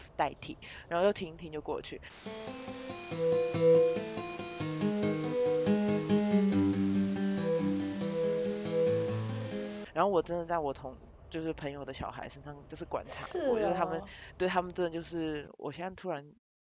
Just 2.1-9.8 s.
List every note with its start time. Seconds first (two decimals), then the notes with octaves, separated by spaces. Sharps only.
2.26 A3
2.47 C4
2.68 C4
2.90 F4
3.11 E3
3.32 F4
3.54 E3
3.75 F4
3.96 A3
4.17 F4
4.39 F4
4.60 D#3
4.81 G#3
5.03 D#3
5.24 B3
5.46 D#3
5.66 G#3
5.88 D#3
6.09 G#3
6.31 G3
6.52 G2
6.73 G2
6.95 G3
7.16 G3
7.37 E3
7.59 G2
7.80 G3
8.01 E3
8.23 G#3
8.45 G#3
8.65 E3
8.86 A2
9.08 A2
9.29 C4
9.51 G#3